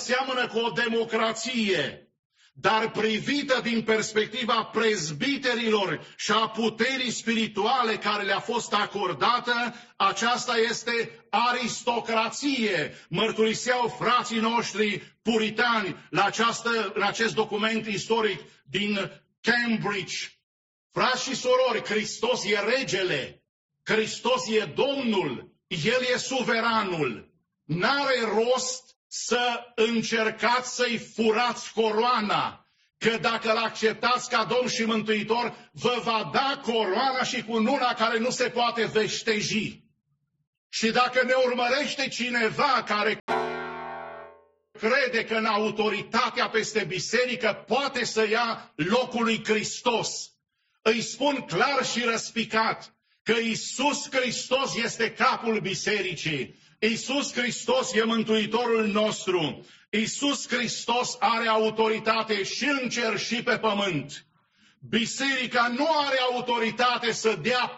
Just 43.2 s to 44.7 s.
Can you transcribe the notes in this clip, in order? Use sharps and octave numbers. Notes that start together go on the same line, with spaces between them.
E2 F#4 A4 F5 G5 B5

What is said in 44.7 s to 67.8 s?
crede că în autoritatea peste biserică poate să ia locul lui Hristos, îi spun clar și răspicat că Isus Hristos este capul bisericii. Isus Hristos e Mântuitorul nostru. Isus Hristos are autoritate și în cer și pe pământ. Biserica nu are autoritate să dea